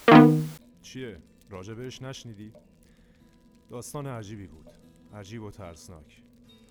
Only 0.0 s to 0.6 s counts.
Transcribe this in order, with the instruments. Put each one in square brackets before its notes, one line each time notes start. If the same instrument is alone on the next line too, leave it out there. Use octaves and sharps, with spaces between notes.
[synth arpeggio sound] A#3
D#3
B3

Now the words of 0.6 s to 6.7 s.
چیه؟ راجع بهش نشنیدی؟ داستان عجیبی بود. عجیب و ترسناک.